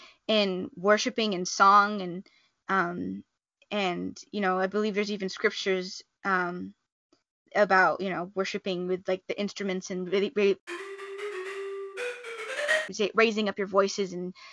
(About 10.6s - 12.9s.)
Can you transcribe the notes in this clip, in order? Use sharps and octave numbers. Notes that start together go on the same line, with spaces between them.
F4
G4
G4
G#4
F#4
G4
B4
A#4
A4
C5
D5
D#5